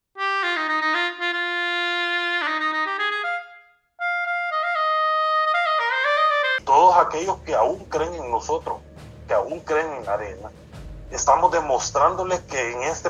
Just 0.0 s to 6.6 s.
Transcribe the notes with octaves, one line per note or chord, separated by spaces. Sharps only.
G4
F4
D#4
D#4
D#4
F4
F4
F4
D4
D#4
D#4
D#4
G4
G#4
G#4
F5
F5
F5
D#5
F5
D#5
D#5
F5
D#5
A#4
C5
D5
D#5
D5
C5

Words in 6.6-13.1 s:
todos aquellos que aún creen en nosotros, que aún creen en Arena. Estamos demostrándoles que en este